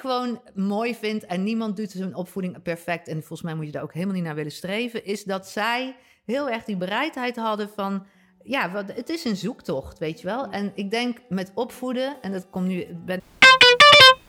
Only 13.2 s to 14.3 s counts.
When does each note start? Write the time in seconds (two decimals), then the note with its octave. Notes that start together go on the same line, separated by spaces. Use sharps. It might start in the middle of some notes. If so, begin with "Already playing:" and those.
13.43 C5
13.62 B4
13.81 D5
13.94 D5
14.01 C5